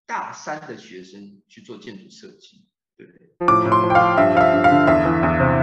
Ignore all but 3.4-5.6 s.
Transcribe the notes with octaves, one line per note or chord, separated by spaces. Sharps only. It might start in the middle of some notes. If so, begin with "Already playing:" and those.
Already playing: F3
A2 D6
A2
C6
F3
G5
F5
F3
G2 E5
F3 F5
E5
G2
F5
D3
E2 E5
E3
E2
C3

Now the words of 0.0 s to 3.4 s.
大三的学生去做建筑设计，对不对？